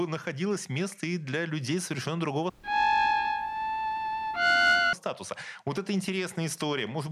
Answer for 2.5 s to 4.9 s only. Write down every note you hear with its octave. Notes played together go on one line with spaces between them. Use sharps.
G#5 A5
A5
F5 F#6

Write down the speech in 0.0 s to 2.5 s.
находилось место и для людей совершенно другого